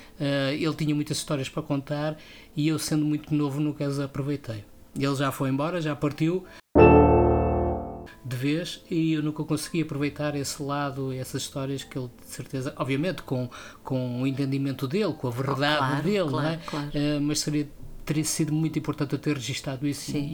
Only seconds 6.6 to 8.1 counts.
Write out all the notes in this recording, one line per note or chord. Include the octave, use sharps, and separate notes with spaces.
D#1 A#1 A4 E7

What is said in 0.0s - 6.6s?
Eh, ele tinha muitas histórias para contar e eu, sendo muito novo, nunca as aproveitei. Ele já foi embora, já partiu